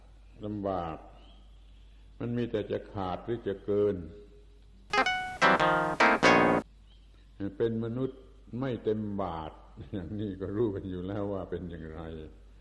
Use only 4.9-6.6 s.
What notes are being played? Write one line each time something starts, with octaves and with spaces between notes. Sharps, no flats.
C4 G#4
F#5
E3 F#3 G3 C4 E5
D#3 F3
A3 A#3 C4 D#4 E4
A#1 D#3 B3 C5 C#5 G#5